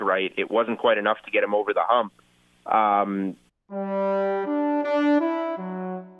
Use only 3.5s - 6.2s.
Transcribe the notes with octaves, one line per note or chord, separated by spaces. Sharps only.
G3
D4
D4
E4
F#3